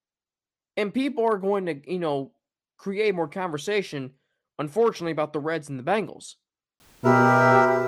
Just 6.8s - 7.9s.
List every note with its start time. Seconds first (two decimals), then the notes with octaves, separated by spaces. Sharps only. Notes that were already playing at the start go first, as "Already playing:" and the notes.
7.04 B2 G4 A#4 B4 E5